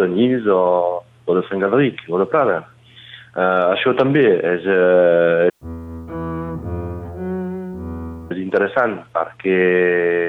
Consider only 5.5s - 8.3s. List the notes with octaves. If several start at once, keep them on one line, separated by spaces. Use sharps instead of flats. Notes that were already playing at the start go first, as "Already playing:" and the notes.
E2
E2 E3
F2 G#2
F#3
E2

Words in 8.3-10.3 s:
és interessant perquè